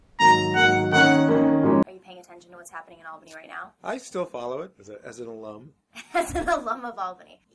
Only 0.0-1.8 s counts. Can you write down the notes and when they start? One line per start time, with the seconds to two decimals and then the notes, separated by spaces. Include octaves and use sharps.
0.20 G#2 D#3 F#3 A#3 A#5
0.56 G#2 D#3 F#3 A#3 F#5
0.92 D#3 A#3 C#4 F#5
1.28 D#3 A#3 C#4
1.63 A#2 F3 G#3 C#4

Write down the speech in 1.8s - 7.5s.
Are you paying attention to what's happening in Albany right now? I still follow it as, a, as an alum. As an alum of Albany,